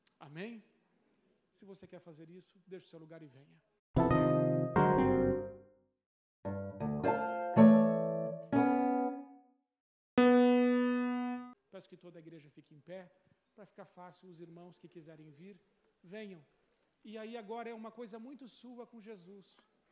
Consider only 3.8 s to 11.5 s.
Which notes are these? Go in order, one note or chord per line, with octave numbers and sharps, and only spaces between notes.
C3 E3 F3 B3 E4 A4
C3 D#3 F3 D#5
D3 F#3 G#3 F#4 A#4 C5
F#1 G2 C4
G2
D2
F4 C5 D5 F5 A5
E3 A3 C#5 D5
B3 C#4
B3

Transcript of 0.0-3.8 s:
Amém? Se você quer fazer isso, deixe o seu lugar e venha.